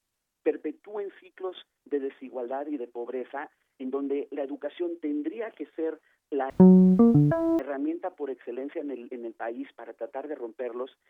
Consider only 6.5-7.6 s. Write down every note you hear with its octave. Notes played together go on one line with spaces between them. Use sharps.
F#3
A#3
D3
E4